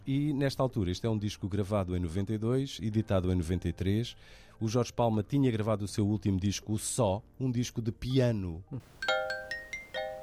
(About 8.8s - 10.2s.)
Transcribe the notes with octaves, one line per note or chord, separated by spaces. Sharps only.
G6
C5 D#5 G5 F6
G6
A#6
C7
C5 D#5 G5 A#6